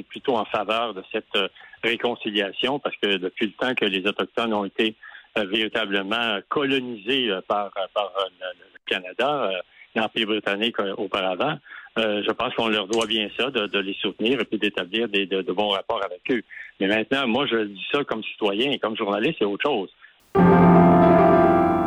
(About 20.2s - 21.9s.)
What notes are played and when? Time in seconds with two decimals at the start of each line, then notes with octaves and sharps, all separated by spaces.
20.35 G1 F2 C3 F3 G4
20.51 F4
20.63 E4
20.75 F4
21.02 E4
21.09 F4
21.18 G4